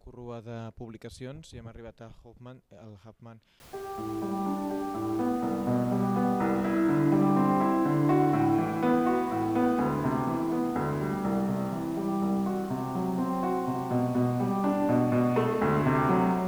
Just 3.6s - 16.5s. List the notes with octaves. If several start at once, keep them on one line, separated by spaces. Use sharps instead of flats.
G4
A2
G3
D4
G4
A2
B3
C2
B2
G3
B3
C2
E4
D3
G3
C4
E4
D3
F#4
A2
E3
B3
F#4
A2
B3
D2
C3
E3
B3
D2
G3
C2
C3
E3
G3
C2
F#4
C3
F#3
C4
F#4
C3
B2
B2
G3
D4
B2
B2
A3
D2
C3
F#3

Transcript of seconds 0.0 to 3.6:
corrua de publicacions ja hem arribat a Hoffman, el Huffman